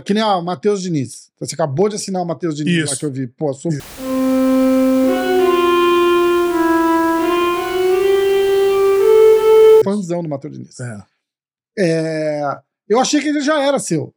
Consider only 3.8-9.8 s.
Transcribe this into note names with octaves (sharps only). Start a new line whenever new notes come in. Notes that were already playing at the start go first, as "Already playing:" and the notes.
C4
F#4
F4
E4
F4
F#4
G4
A4
A4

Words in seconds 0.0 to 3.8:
Que nem ah, o Matheus Diniz. Você acabou de assinar o Matheus Diniz lá Isso. que eu vi. Pô, sou Isso.